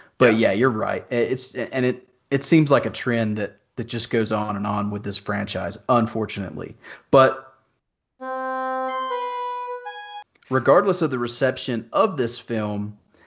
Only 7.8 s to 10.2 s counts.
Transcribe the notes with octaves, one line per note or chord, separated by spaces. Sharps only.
C4
C6
B4
G#5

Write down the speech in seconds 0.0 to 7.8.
But yeah, you're right. It's and it it seems like a trend that that just goes on and on with this franchise, unfortunately. But